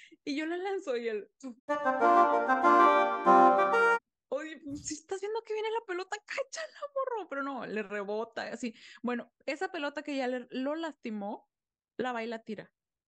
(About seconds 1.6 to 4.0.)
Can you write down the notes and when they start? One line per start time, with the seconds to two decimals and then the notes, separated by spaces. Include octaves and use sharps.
1.69 D4 D5
1.85 C4 C5
2.00 A#3 D4 F4 A#4
2.16 G4
2.32 A#4
2.48 C4 C5
2.63 A#3 D4 F4 F5
2.79 G4 G5
3.26 G3 C4 F4
3.58 G4 G5
3.73 A#4 A#5